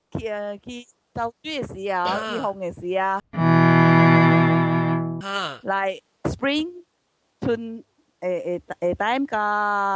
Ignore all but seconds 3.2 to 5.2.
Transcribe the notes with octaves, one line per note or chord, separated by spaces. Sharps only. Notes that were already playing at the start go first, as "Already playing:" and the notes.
B2 E3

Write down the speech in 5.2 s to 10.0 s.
吓， like spring to 诶 诶诶 time 嘅